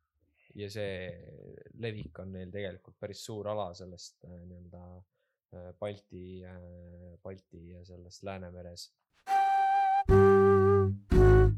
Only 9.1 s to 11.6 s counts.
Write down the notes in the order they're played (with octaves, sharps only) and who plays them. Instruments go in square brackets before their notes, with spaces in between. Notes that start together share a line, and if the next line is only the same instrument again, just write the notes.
[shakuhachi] G5
[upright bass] G2 [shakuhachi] G4
[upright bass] G#1 D4 [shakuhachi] F#4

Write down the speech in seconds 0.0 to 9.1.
ja see levik on neil tegelikult päris suur ala sellest äh, nii-öelda äh, Balti, Balti ja sellest Läänemeres.